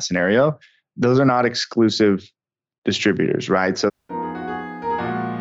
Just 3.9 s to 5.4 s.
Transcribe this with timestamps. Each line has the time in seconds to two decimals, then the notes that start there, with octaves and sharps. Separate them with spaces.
4.09 F3 B3 D#4 A#4
4.22 G#4
4.35 F#4
4.48 G#4
4.82 A#4
4.90 G#4
4.98 A#2 F3 G#3 F#4